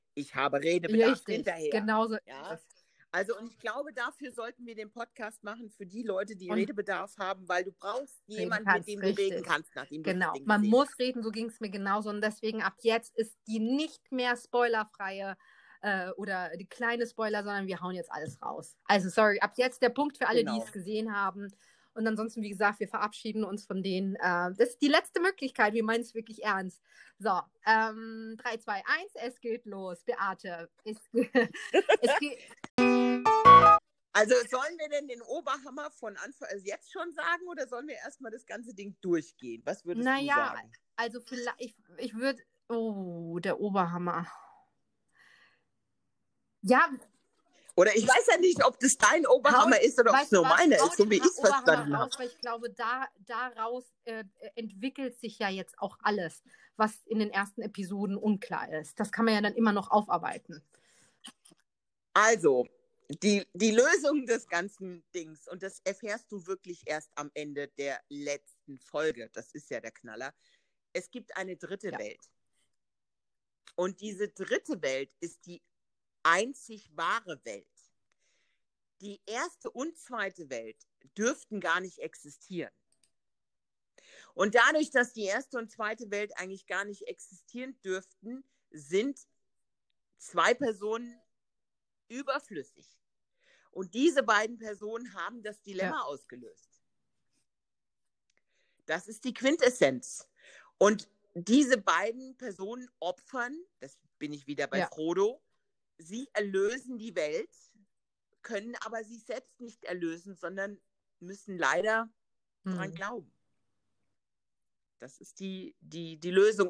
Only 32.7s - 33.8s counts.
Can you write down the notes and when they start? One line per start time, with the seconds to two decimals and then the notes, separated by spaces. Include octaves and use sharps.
32.78 B3 G4 D#7
33.25 A4 A5 D6
33.45 A#1 B4 C#6
33.62 E5 G#5 D#6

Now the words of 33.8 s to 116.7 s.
Also sollen wir denn den Oberhammer von Anfang also jetzt schon sagen oder sollen wir erstmal das ganze Ding durchgehen? Was würdest Naja, du sagen? Also vielleicht, ich, ich würde, oh, der Oberhammer. Ja, Oder ich weiß ja nicht, ob das dein Oberhammer ist oder ob es nur meiner ist, so wie ich es verstanden habe. Weil ich glaube, da, daraus äh, entwickelt sich ja jetzt auch alles, was in den ersten Episoden unklar ist. Das kann man ja dann immer noch aufarbeiten. Also, die, die Lösung des ganzen Dings, und das erfährst du wirklich erst am Ende der letzten Folge, das ist ja der Knaller. Es gibt eine dritte Ja. Welt. Und diese dritte Welt ist die einzig wahre Welt. Die erste und zweite Welt dürften gar nicht existieren. Und dadurch, dass die erste und zweite Welt eigentlich gar nicht existieren dürften, sind zwei Personen überflüssig. Und diese beiden Personen haben das Dilemma ausgelöst. Das ist die Quintessenz. Und diese beiden Personen opfern, das bin ich wieder bei Ja. Frodo, sie erlösen die Welt, können aber sich selbst nicht erlösen, sondern müssen leider dran Hm. glauben. Das ist die, die, die Lösung.